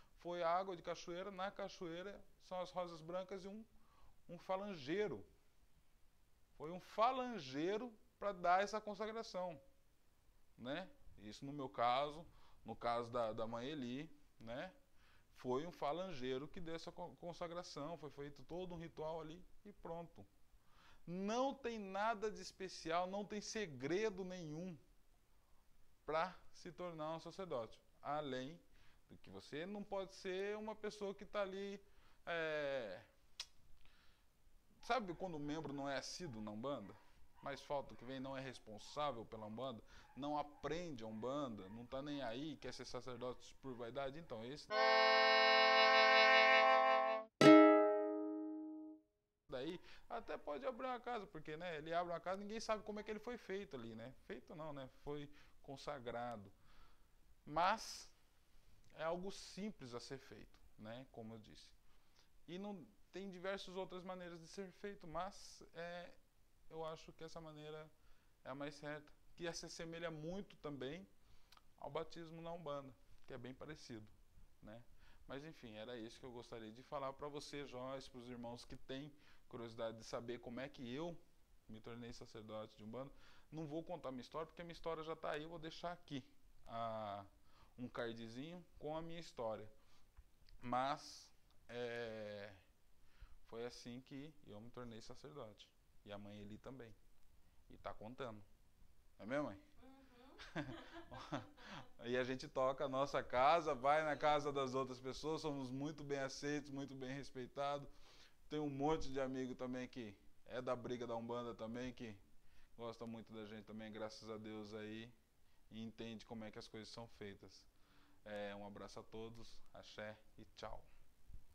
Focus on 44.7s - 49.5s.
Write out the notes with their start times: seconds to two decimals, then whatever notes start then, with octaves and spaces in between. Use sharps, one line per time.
44.71 A3 C4
47.41 D#4 G#4 E5